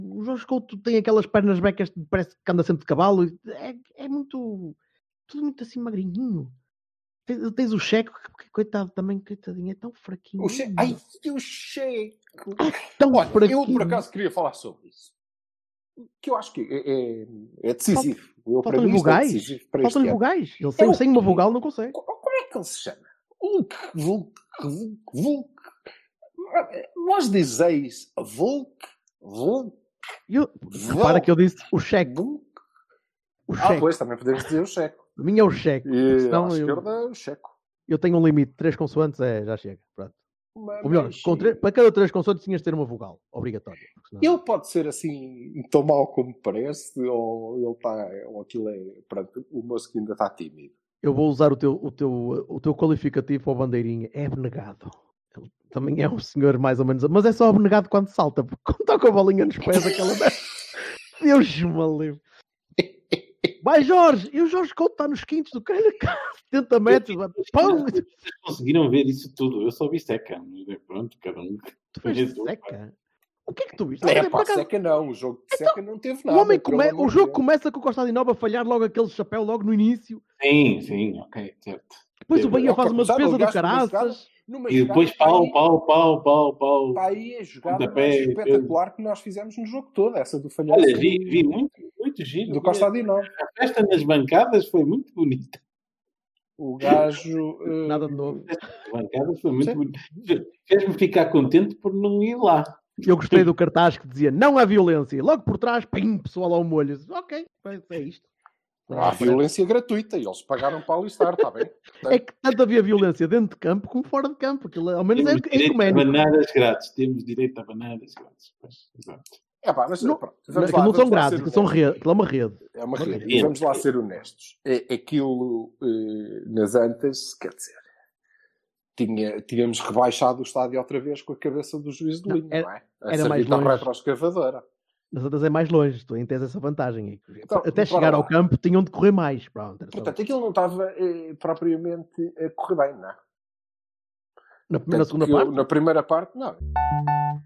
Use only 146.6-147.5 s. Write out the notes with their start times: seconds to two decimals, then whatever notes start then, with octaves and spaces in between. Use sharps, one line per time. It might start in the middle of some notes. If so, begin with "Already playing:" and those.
Already playing: D2
146.76 F#5 A5
146.91 D3
147.07 F#5 A5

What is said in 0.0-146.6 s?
O Jorge Couto tem aquelas pernas becas, parece que anda sempre de cavalo. É, é muito. Tudo muito assim magrinho. Tens, tens o Checo, que coitado também, coitadinho, é tão fraquinho. O che... Ai, o Checo! tão Olha, fraquinho. Eu por acaso queria falar sobre isso que eu acho que é, é, é decisivo. Faltam-lhe vogais. É Faltam-lhe vogais. Ele sem, é sem uma vogal não consegue. Como é que ele se chama? Vulk, Vulk, Vulk, Vulk. Vós dizeis Vulk, Vulk. Eu, repara que eu disse o cheque. O cheque. Ah, pois, também podemos dizer o cheque. O minha é o cheque. E à esquerda é o checo. Eu tenho um limite, três consoantes, é, já chega. Pronto. Mas, Ou melhor, para cada três consoantes tinhas de ter uma vogal, obrigatória. Senão... Ele pode ser assim, tão mau como parece, ou ele está, ou aquilo é, pronto, o moço que ainda está tímido. Eu vou usar o teu, o teu, o teu qualificativo ao bandeirinha, é abnegado. Ele também é um senhor mais ou menos, mas é só abnegado quando salta, porque quando está com a bolinha nos pés, aquela. Deus me livre. Vai Jorge! E o Jorge Couto está nos quintos do cara, 70 metros. Pão! Vocês conseguiram ver isso tudo? Eu só vi seca. Pronto, cada um. Tu vês seca? O que é que tu viste? É, pá, seca não. O jogo de então, seca não teve nada. O, homem come... o jogo começa com o Costa de Nova a falhar logo aquele chapéu logo no início. Sim, sim, ok, certo. Depois o Bahia faz uma defesa do caraças. E depois pau, pau, pau, pau, pau. Está aí a jogada espetacular que nós fizemos no jogo todo, essa do falhanço. Olha, vi, vi muito, muito giro. Do Costa Adinó. A festa nas bancadas foi muito bonita. O gajo. Uh... Nada de novo. As bancadas foi muito bonita. Fez-me ficar contente por não ir lá. Eu gostei do cartaz que dizia não há violência. Logo por trás, pim, pessoal ao molho. Ok, é isto. Há violência gratuita e eles pagaram para alistar, está bem? É que tanto havia violência dentro de campo como fora de campo. Aquilo, ao menos temos é ecuménico. bananas grátis. Temos direito a bananas grátis. exato. É pá, mas não, pronto, vamos lá, não são grátis, são rede, é uma rede. É uma rede. rede. Vamos lá ser honestos. É, aquilo eh, nas antas, quer dizer, tinha, tínhamos rebaixado o estádio outra vez com a cabeça do juiz de linha, não, era, não é? A era mais longe. retroescavadora. Nas outras é mais longe, tu tens essa vantagem. Então, Até chegar ao campo tinham de correr mais. Pronto, Portanto, aquilo não estava eh, propriamente a correr bem, não é? Na, na segunda parte? Eu, na primeira parte, não.